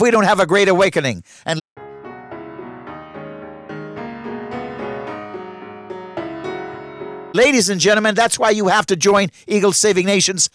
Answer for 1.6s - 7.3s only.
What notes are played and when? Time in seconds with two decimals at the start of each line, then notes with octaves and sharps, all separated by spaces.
1.77 C#2 G#4
2.04 B2 F#3 F#4
2.31 C#2 E4
2.59 B2 F#3
2.87 D#2 D#4
3.14 D#3 G#3 C#4
3.42 D#2
3.69 D#3 G#3
3.96 C#2 A#3
4.24 B2 G#3 A#3
4.51 C#2 B3
4.79 B2 G#3 C#4
5.07 G#2 D#4
5.34 F#3
5.62 G#2
5.90 F#3
6.17 C#2 E4
6.44 C#3 F#3 F#4
6.73 C#2
7.00 C#3 F#3